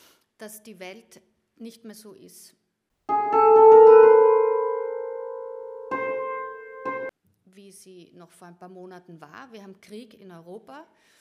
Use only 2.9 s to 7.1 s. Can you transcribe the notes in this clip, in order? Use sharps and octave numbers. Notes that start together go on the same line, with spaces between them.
G#4
A4
A4
A#4
B4
C5
C5
C5